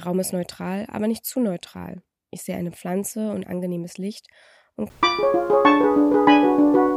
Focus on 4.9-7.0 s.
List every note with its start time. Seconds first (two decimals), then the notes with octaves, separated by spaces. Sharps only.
5.03 F4 B5 D6
5.19 G#4 C#5
5.34 F4
5.50 G#4 C#5
5.65 D4 A5 C#6
5.81 G#4 B4
5.96 D4
6.11 G#4 B4
6.27 D4 G#5 B5
6.43 F#4 B4
6.58 D4
6.74 F#4 B4